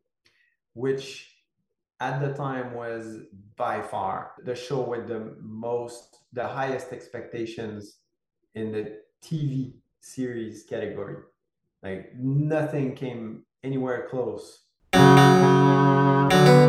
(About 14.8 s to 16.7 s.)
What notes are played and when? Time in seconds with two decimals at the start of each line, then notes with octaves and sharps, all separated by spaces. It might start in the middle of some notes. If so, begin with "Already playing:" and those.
14.93 C#3 F#3
15.17 F#3
15.39 C#3
16.31 D3 F#3
16.46 B3